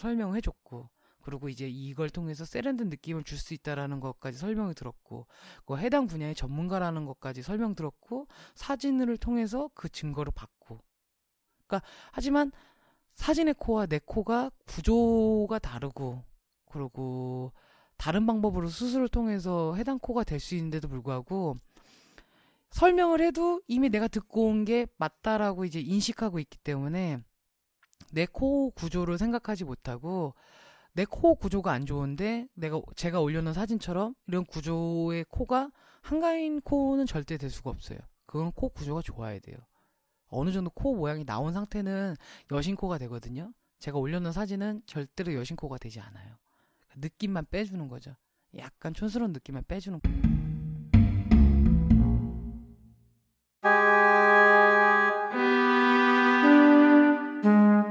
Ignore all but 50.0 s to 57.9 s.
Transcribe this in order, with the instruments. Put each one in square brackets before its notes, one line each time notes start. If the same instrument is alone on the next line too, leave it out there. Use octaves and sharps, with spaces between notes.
[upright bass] C#4
D#3
G2
C#2
E3
A#1
[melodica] G#3 G4 G#5
[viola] B3 G4
[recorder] D4
G#3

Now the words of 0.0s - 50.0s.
설명해 줬고 그리고 이제 이걸 통해서 세련된 느낌을 줄수 있다라는 것까지 설명을 들었고 그 해당 분야의 전문가라는 것까지 설명 들었고 사진을 통해서 그 증거를 받고 그러니까 하지만 사진의 코와 내 코가 구조가 다르고 그리고 다른 방법으로 수술을 통해서 해당 코가 될수 있는데도 불구하고 설명을 해도 이미 내가 듣고 온게 맞다라고 이제 인식하고 있기 때문에 내코 구조를 생각하지 못하고 내코 구조가 안 좋은데 내가 제가 올려놓은 사진처럼 이런 구조의 코가 한가인 코는 절대 될 수가 없어요. 그건 코 구조가 좋아야 돼요. 어느 정도 코 모양이 나온 상태는 여신코가 되거든요. 제가 올려놓은 사진은 절대로 여신코가 되지 않아요. 느낌만 빼주는 거죠. 약간 촌스러운 느낌만 빼주는